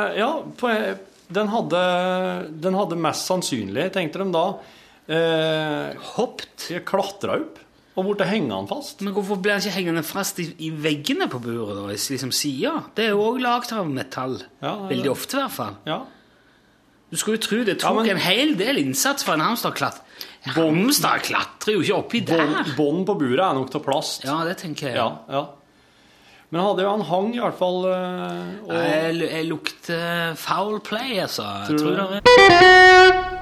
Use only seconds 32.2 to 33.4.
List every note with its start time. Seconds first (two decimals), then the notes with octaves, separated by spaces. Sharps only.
32.26 B4
32.38 G4
32.50 F4
32.61 F#4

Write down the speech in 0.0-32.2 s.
Ja, på, den, hadde, den hadde mest sannsynlig, tenkte de da, eh, Hoppet? klatra opp og borte henger han fast. Men hvorfor ble han ikke hengende fast i, i veggene på buret? da, liksom sida? Det er jo òg lagd av metall. Ja, ja, ja. Veldig ofte, i hvert fall. Ja. Du skulle jo tro det Ja, tok men- en hel del innsats for en hamsterklatt. klatre. Hamster klatrer jo ikke oppi der. Bånd på buret er nok til plast. Ja, det tenker jeg. Ja, ja. Men hadde jo han hang i hvert fall eh, og, Jeg, jeg lukter foul play, altså. Tror jeg tror det?